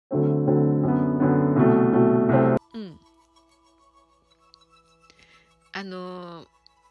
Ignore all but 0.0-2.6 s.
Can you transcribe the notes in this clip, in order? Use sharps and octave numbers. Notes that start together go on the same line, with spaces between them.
D2 D3 F#3 A3 C4
D2 D3 F#3 A3 C4
F#2 D3 F#3 B3
F#2 D3 F#3 B3
C2 B2 F#3 A3
C2 B2 F#3 A3
C2 C3 F#3 A3 C4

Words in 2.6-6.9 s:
うん。あのー、